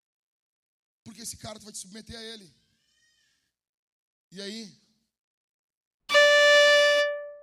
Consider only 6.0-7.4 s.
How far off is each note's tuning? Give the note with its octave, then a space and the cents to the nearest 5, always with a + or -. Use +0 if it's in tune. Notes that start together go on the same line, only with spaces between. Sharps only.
D5 -10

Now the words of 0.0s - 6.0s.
Porque esse cara tu vai te submeter a ele. E aí?